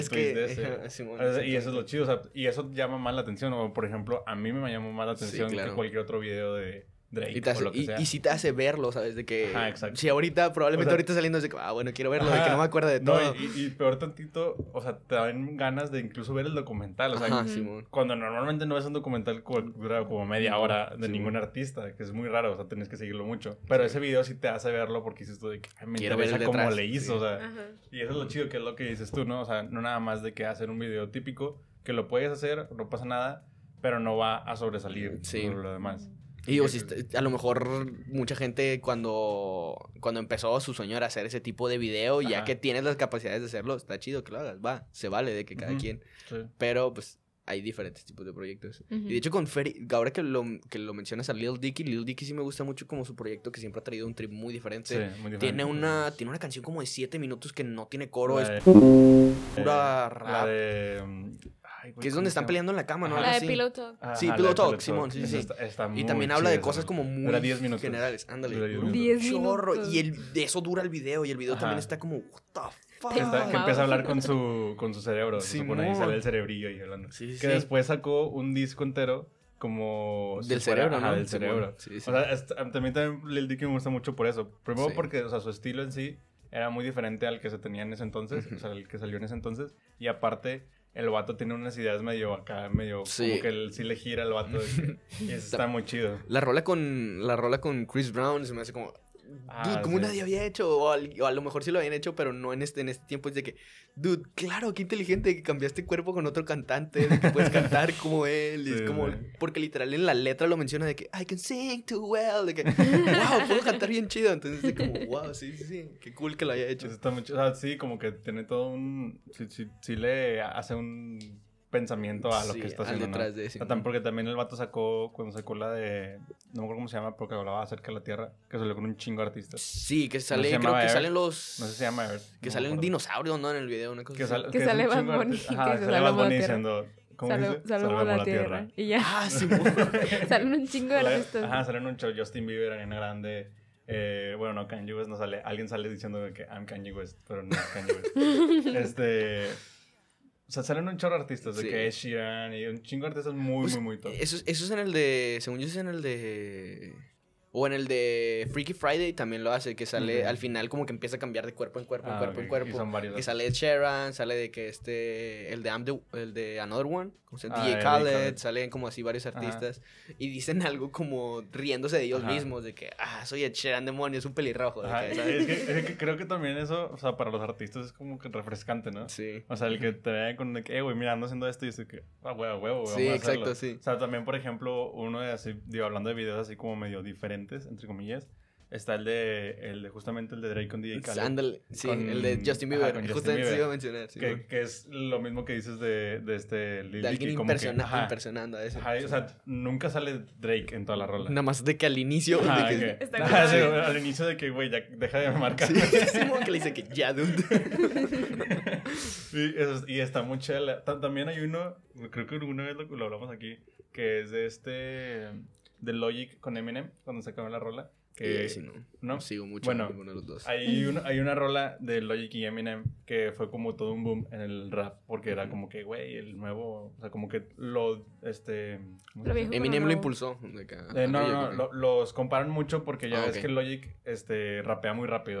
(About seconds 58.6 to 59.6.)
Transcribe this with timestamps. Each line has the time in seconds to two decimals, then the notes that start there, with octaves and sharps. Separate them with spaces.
58.66 F#3
58.74 G#2
58.81 C3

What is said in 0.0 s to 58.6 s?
es twist que... ese. Y eso es lo chido, o sea, y eso llama más la atención, o por ejemplo, a mí me llamó más la Sí, atención claro. que cualquier otro video de Drake Y, te hace- o lo que y- sea. y sí te hace verlo, ¿sabes? De que... Ajá, exacto. Si ahorita, probablemente O sea- ahorita saliendo es de que, ah, bueno, quiero verlo, de que Ajá. no me acuerdo de No, todo. y, y peor tantito, o sea, te dan ganas de incluso ver el documental, o sea, Ajá. Simón. cuando normalmente no ves un documental que dura como media No, hora de sí, ningún güey. artista, que es muy raro, o sea, tienes que seguirlo mucho. Pero ese video sí te hace verlo porque dices tú de que "Ay, me Quiero interesa cómo detrás", le hizo, sí. o sea, Ajá. y eso es lo chido que es lo que dices tú, ¿no? O sea, no nada más de que hacer un video típico, que lo puedes hacer, no pasa nada, pero no va a sobresalir Sí. por lo demás. Y digo, si a lo mejor mucha gente cuando, cuando empezó su sueño era hacer ese tipo de video, ya Ajá. que tienes las capacidades de hacerlo, está chido que lo hagas, va, se vale de que cada quien. Sí. Pero pues hay diferentes tipos de proyectos. Y de hecho con Ferry, ahora que lo, que lo mencionas a Lil Dicky, Lil Dicky sí me gusta mucho como su proyecto que siempre ha traído un trip muy diferente. Sí, muy diferente. Tiene una, tiene una canción como de 7 minutos que no tiene coro, es de-